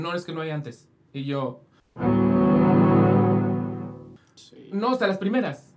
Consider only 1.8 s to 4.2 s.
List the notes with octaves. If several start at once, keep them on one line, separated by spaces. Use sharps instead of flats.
D2 A2 E3 F#3 G3 B3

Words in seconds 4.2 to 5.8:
Sí. no, o sea, las primeras.